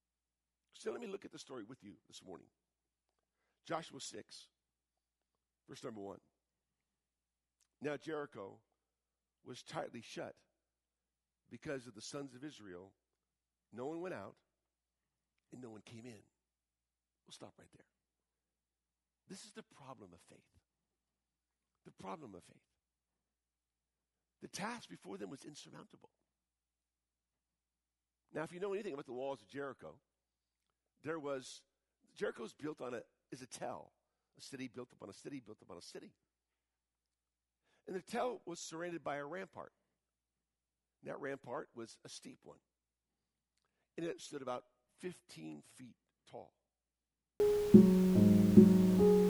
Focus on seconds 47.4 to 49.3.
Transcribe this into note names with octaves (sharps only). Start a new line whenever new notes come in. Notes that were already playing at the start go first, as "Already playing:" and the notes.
Already playing: G#4
F#3
G#2
F#3
G#4